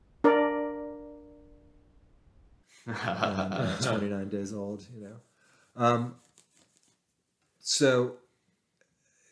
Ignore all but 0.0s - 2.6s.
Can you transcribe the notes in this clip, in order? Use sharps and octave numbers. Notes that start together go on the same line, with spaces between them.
D4 A#4 D5